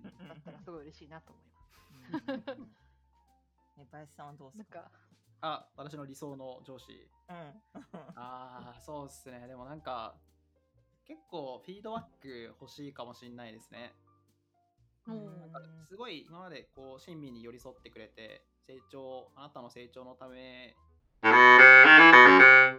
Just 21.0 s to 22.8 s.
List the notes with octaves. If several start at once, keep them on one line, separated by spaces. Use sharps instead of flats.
A2
B2
C3
D#3
E3
B2
F#2
C3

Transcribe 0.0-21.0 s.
だったらすごい嬉しいなと思います。林さんはどうですか？あ私の理想の上司。うん。ああそうですね。でもなんか結構フィードバック欲しいかもしれないですね。うんなんかすごい今までこう親身に寄り添ってくれて成長あなたの成長のため